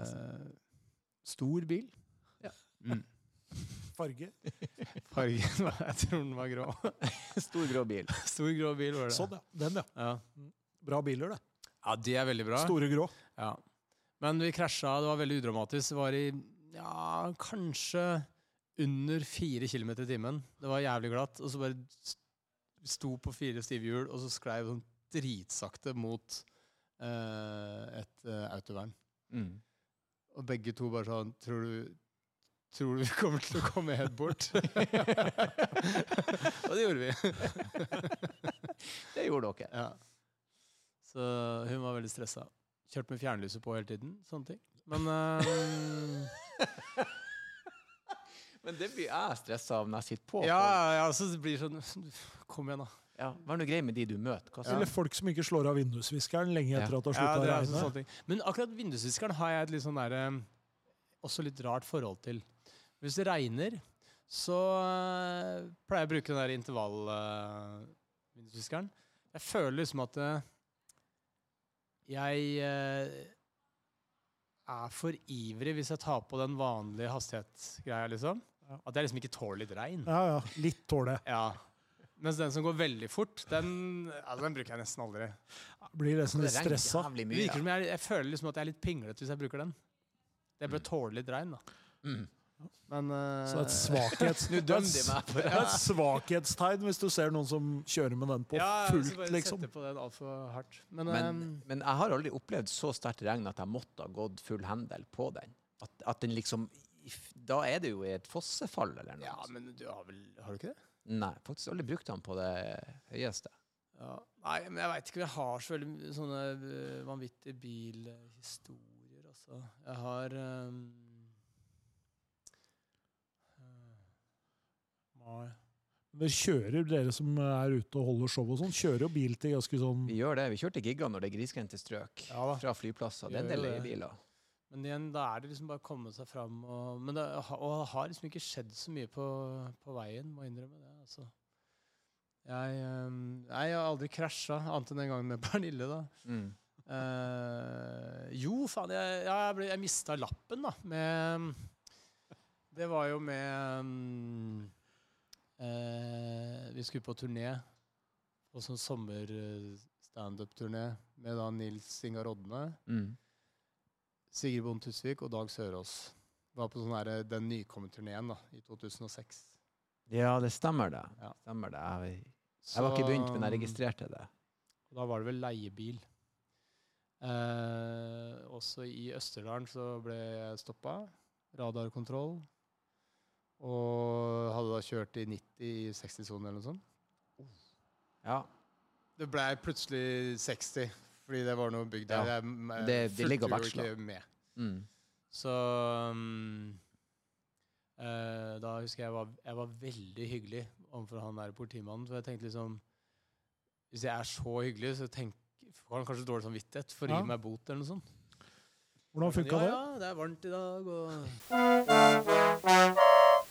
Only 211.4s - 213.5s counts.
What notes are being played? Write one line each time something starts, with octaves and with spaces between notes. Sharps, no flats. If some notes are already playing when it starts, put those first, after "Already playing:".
B3 F5
D3 A3 F5
E3 G#3
F#3
C#5 D5 E5 F5 A#5 C6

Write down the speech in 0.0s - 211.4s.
forresten? Eh, Stor bil. Ja. Farge. Fargen var Jeg tror den var grå. Stor, grå bil. Stor grå bil var det. Sånn, ja. Den, ja. Ja. Bra biler, det. ja, de er veldig bra. Store grå. Ja. Men vi krasja, det var veldig udramatisk. Det var i ja, kanskje under fire kilometer i timen. Det var jævlig glatt. Og så bare sto på fire stive hjul, og så sklei vi sånn dritsakte mot eh, et eh, autovern. Mm. Og begge to bare sånn Tror du, tror du vi kommer til å komme helt bort? og det gjorde vi. Det gjorde dere. Ja. Så hun var veldig stressa. Kjørt med fjernlyset på hele tiden. Sånne ting. Men uh, Men det blir jeg stressa av når jeg sitter på. Ja, ja, så det blir sånn Kom igjen, da. Ja, Vær nå grei med de du møter. Hva så? Eller folk som ikke slår av vindusviskeren lenge etter Ja. at det har Ja, slutta ja, å altså regne. Men akkurat vindusviskeren har jeg et litt sånn der, Også litt rart forhold til. Hvis det regner, så øh, pleier jeg å bruke den der intervall-vindusviskeren. jeg føler liksom at jeg øh, er for ivrig hvis jeg tar på den vanlige hastighetsgreia, liksom. Ja. At jeg liksom ikke tåler litt regn. Ja, ja. Litt tåler jeg. Ja. Mens den som går veldig fort, den, altså, den bruker jeg nesten aldri. Blir nesten litt stressa. Det mye. ja. jeg, jeg føler liksom at jeg er litt pinglete hvis jeg bruker den. Jeg bør tåle litt regn, da. Mm. Men uh, Så det er et svakhets... Er et svakhetstegn hvis du ser noen som kjører med den på ja, fullt, bare liksom. på den altfor hardt. Men, Men, eh, men jeg har aldri opplevd så sterkt regn at jeg måtte ha gått full hendel på den. At, at den liksom Da er det jo i et fossefall eller noe. ja, men du har vel Har du ikke det? Nei, faktisk aldri brukt den på det høyeste. Ja. Nei, men jeg veit ikke. Jeg har så veldig sånne eh, vanvittige bilhistorier, altså. Jeg har um, Nei. Dere kjører, dere som er ute og holder show og sånn, kjører jo bil til ganske sånn Vi gjør det. Vi kjørte gigger når det er grisgrendte strøk. Ja. Fra flyplasser. Det er en del leiebiler. Men igjen, da er det liksom bare å komme seg fram. Og, men det og det har liksom ikke skjedd så mye på, på veien, må jeg innrømme det. altså. Jeg, ehm, jeg har aldri krasja, annet enn en gang med Pernille. da. Mm. Uh, jo, faen, jeg, jeg, ble- jeg mista lappen, da. Med Det var jo med mm, eh, Vi skulle på turné. På sånn sommer-standup-turné med da Nils Ingar Odne, Mm. Sigrid Bonde Tusvik og Dag Sørås var på sånn her, den nykommerturneen da, i 2006. Ja, det stemmer det. Ja. Stemmer det. Jeg, jeg var ikke begynt, men jeg registrerte det. Da var det vel leiebil. Eh, også i Østerdalen så ble jeg stoppa. Radarkontroll. Og hadde da kjørt i 90 i 60-sonen eller noe sånt. Ja. Det ble plutselig 60, fordi det var noe bygd der. Ja. Jeg, Det- ligger og veksler. Mm. Så um, uh, Da husker jeg jeg var, jeg var veldig hyggelig overfor han der politimannen. For jeg tenkte liksom Hvis jeg er så hyggelig, så tenk, får han kanskje dårlig samvittighet for å Ja. gi meg bot eller noe sånt. Hvordan funka ja, det? Ja, det er varmt i dag, og